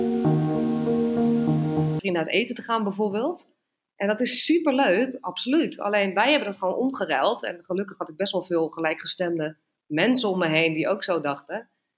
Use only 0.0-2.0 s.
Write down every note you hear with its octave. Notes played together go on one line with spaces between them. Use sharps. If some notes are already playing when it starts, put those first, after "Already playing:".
Already playing: A#3 F#4
D#3
A#3
A#3
A#3
D#3
D#3